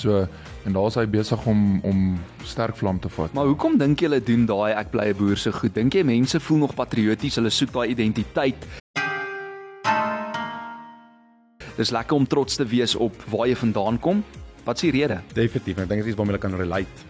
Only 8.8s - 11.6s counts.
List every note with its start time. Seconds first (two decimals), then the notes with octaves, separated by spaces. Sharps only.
8.96 G4 G#4 F5
9.84 G#3 A3 D#4 F4 A4
10.34 A#3